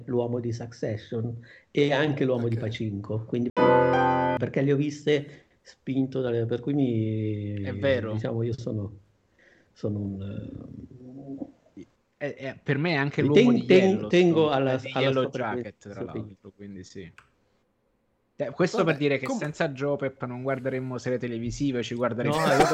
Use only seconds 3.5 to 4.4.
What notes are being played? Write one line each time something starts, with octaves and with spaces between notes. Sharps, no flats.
F2 C3 F3 B4
G5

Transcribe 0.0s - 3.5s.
l'uomo di Succession e anche l'uomo okay. di Pacinco, quindi